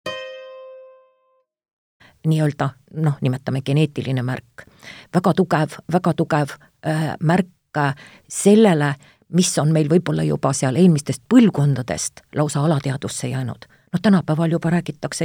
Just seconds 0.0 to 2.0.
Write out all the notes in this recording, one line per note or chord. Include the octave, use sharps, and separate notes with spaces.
C5 D#5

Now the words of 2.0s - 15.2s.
nii-öelda noh, nimetame geneetiline märk. väga tugev, väga tugev äh, märk äh, sellele, mis on meil võib-olla juba seal eelmistest põlvkondadest lausa alateadvusse jäänud noh, tänapäeval juba räägitakse